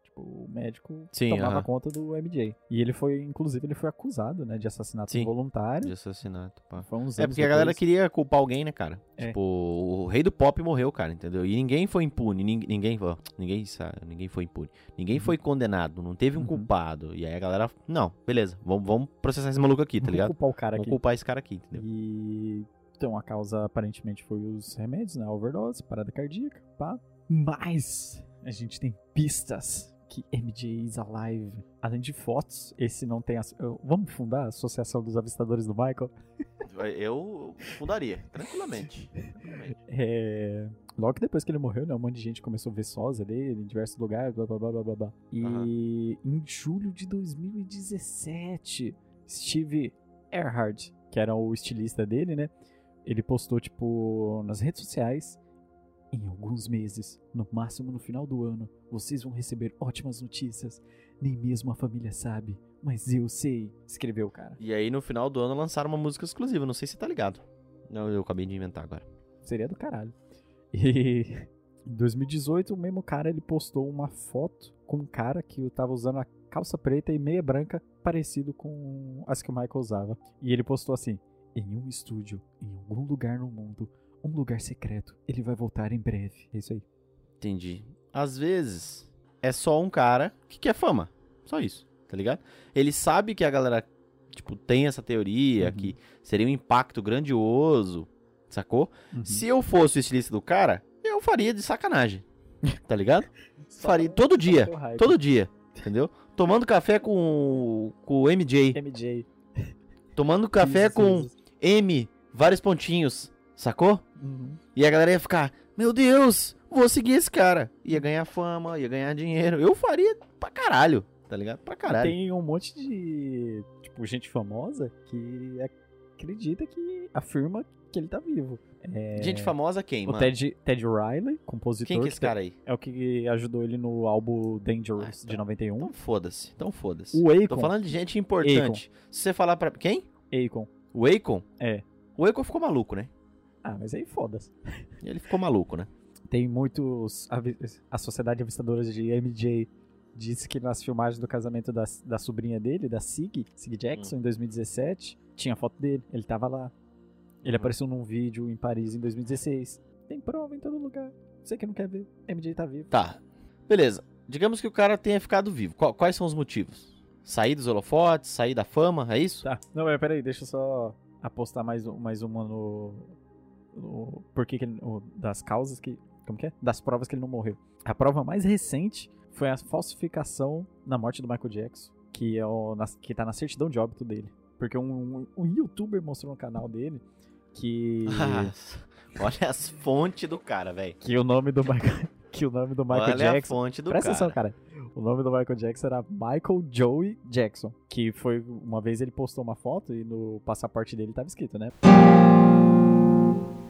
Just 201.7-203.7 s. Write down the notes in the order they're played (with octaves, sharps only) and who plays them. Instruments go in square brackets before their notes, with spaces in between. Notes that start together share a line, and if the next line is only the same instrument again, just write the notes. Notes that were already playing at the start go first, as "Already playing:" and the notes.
[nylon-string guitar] A#2 F3 G3 A#3 C#4 G4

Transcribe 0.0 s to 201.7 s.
Tipo, o médico Sim, tomava aham. conta do MJ. E ele foi, inclusive, ele foi acusado, né, de assassinato Sim. involuntário. De assassinato, pá. Foi uns É porque a galera depois. queria culpar alguém, né, cara? É. Tipo, o rei do pop morreu, cara, entendeu? E ninguém foi impune, nin- ninguém, ó, ninguém, sa- ninguém foi impune. Ninguém foi condenado, não teve um Uhum. culpado. E aí a galera, não, beleza, vamos, vamos processar esse maluco aqui, tá Vamos ligado? culpar o cara Vamos aqui. culpar esse cara aqui, entendeu? E então a causa aparentemente foi os remédios, né? A overdose, parada cardíaca, pá. Mas a gente tem pistas que MJ is alive. Além de fotos, esse não tem. As... Vamos fundar a Associação dos Avistadores do Michael? Eu fundaria, tranquilamente. É... Logo depois que ele morreu, né? Um monte de gente começou a ver sós ali em diversos lugares, blá blá blá blá blá. E em julho de 2017, Steve Earhart, que era o estilista dele, né? Ele postou, tipo, nas redes sociais. Em alguns meses, no máximo no final do ano, vocês vão receber ótimas notícias. Nem mesmo a família sabe, mas eu sei. Escreveu o cara. E aí no final do ano lançaram uma música exclusiva, não sei se você tá ligado. Não, eu acabei de inventar agora. Seria do caralho. E em 2018, o mesmo cara ele postou uma foto com um cara que tava usando a calça preta e meia branca, parecido com as que o Michael usava. E ele postou assim: Em um estúdio, em algum lugar no mundo, um lugar secreto, ele vai voltar em breve. É isso aí. Entendi. Às vezes é só um cara que quer fama. Só isso, tá ligado? Ele sabe que a galera, tipo, tem essa teoria, Uhum. que seria um impacto grandioso, sacou? Uhum. Se eu fosse o estilista do cara, eu faria de sacanagem, tá ligado? faria todo dia, todo dia, entendeu? Tomando café com, com o MJ, MJ. tomando café Isso, com. M, vários pontinhos, sacou? Uhum. E a galera ia ficar, meu Deus, vou seguir esse cara. Ia ganhar fama, ia ganhar dinheiro. Eu faria pra caralho, tá ligado? Pra caralho. Tem um monte de, tipo, gente famosa que acredita que afirma que ele tá vivo. É, Gente famosa quem, O mano? Ted, Ted Riley, compositor. Quem que é esse cara aí? É o que ajudou ele no álbum Dangerous Ah, de então. 91. Então foda-se, então foda-se. O Akon. Tô falando de gente importante. Se você falar pra... Quem? Akon. O Akon? É. O Akon ficou maluco, né? Ah, mas aí foda-se. Ele ficou maluco, né? Tem muitos. A Sociedade Avistadora de MJ disse que nas filmagens do casamento da, da sobrinha dele, da Sig, Sig Jackson, Hum. em 2017, tinha foto dele. Ele tava lá. Ele Uhum. apareceu num vídeo em Paris em 2016. Tem prova em todo lugar. Você que não quer ver. MJ tá vivo. Tá. Beleza. Digamos que o cara tenha ficado vivo. Quais são os motivos? Sair dos holofotes, sair da fama, é isso? Tá. Não, mas peraí, deixa eu só apostar mais, mais uma no. no por que que ele- o- das causas que. Como que é? Das provas que ele não morreu. A prova mais recente foi a falsificação na morte do Michael Jackson, que, é o, na, que tá na certidão de óbito dele. Porque um, um, um youtuber mostrou no canal dele que. Olha as fontes do cara, velho. que o nome do Michael. Que o nome do Michael Olha a Jackson. fonte do Presta cara. atenção, cara. O nome do Michael Jackson era Michael Joey Jackson. Que foi. Uma vez ele postou uma foto e no passaporte dele tava escrito, né?